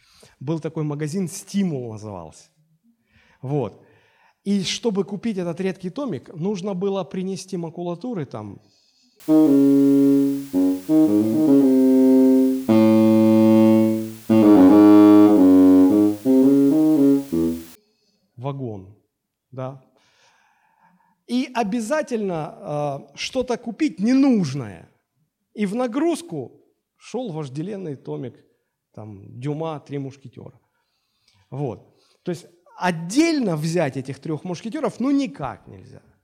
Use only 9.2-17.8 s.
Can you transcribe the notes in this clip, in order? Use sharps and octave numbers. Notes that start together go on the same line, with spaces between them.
D#3
C#3
F#2
D#3
G#2
A2
D#3
C#3
C3
A2
A2
G#2
F#2
G#2
G#2
F#2
G#2
C3
C#3
D#3
C#3
E2